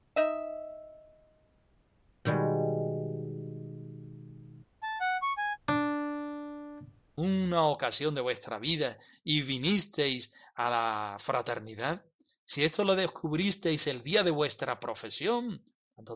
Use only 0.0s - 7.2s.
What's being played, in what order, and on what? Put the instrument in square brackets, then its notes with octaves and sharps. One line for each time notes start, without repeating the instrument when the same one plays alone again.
[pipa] D#4 D#5 E5
[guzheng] B2 D#3 G3 G#3
[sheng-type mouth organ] A5
F#5
C#6
G#5
[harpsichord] D4